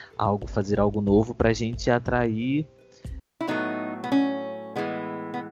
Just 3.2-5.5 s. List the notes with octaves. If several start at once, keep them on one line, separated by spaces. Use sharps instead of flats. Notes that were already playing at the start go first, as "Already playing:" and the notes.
E4
A2 F#3 A3 B3 D#4
B3
C#4
A2 E3 G#3 B3
B3